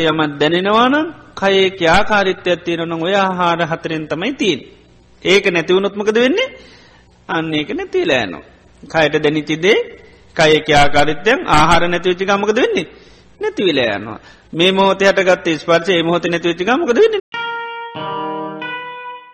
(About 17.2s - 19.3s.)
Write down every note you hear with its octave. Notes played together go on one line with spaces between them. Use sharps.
A#4
D#3 G3
B4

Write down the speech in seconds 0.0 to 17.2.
යමත් දැනෙනවානම් කයේ ක්‍යාකාරිත්‍යයක් තියෙනන ඔය ආහාර හතරෙන් තමයි තිීන්. ඒක නැතිවුණොත්මකද වෙන්නේ අන්න ඒක නැතිීලෑනවා. කයට දැනිතිදේ කයක ආකාරිත්‍යයන් ආහාර නැතිවෙච්චි ගමකද වෙන්නේ? නැතිවිල යනවා. මේ මෝත හටගත් ස්පර්ශය මොහොත නැතිවෙච්චි ගමකද වෙන්න?